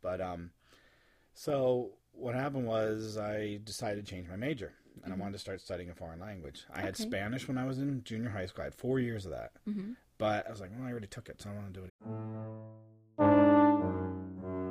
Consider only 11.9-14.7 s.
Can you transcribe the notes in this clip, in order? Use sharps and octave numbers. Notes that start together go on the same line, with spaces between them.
A2
G#2 D4
F#2
F#2